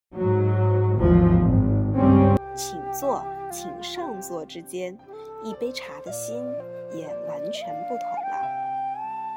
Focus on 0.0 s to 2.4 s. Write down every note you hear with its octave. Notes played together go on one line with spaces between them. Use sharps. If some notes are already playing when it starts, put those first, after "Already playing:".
G#2 F#3
G#1 D#2 E3 F3
G#1
C#2 G2 G3 C4 C#4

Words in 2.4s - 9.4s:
请坐、请上座之间，一杯茶的心也完全不同了。